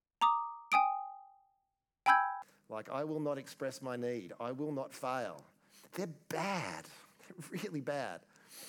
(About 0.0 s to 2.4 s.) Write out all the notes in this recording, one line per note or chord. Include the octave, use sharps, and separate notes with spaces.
A#5 D6 D#6
G5 G#5 D#6 D7
G5 G#5 B5 E6 G6 G#6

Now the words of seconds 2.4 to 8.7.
Like, I will not express my need. I will not fail. They're bad. They're really bad.